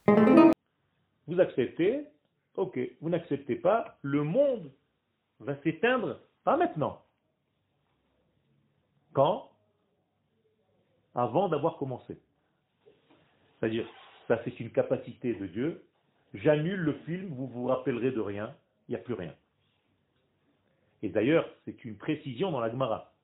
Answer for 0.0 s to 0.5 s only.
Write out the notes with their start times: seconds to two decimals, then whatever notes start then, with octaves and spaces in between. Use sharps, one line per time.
0.08 G#3
0.17 A3
0.27 C4
0.32 D#4 E4